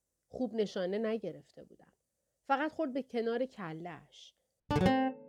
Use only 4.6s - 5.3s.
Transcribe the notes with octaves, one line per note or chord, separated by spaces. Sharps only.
D4
D3
F#3
C4